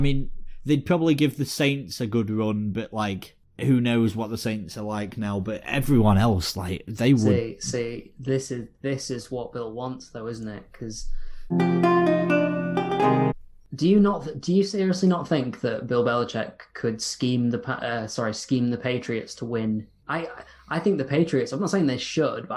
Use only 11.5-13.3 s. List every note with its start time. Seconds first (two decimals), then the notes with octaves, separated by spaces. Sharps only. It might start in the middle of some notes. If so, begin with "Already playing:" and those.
Already playing: D2 C3 F3
11.60 G4
11.83 F4
12.06 D#4
12.30 D4
12.77 G4
12.91 G4
13.00 C2 C3 D#3 G#3 G#4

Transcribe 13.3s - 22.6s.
do you not do you seriously not think that Bill Belichick could scheme the uh, sorry scheme the Patriots to win? I I think the Patriots. I'm not saying they should, but